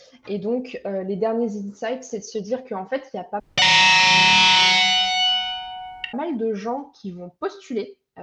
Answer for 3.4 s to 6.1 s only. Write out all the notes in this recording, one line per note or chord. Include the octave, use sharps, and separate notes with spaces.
F#5 A#5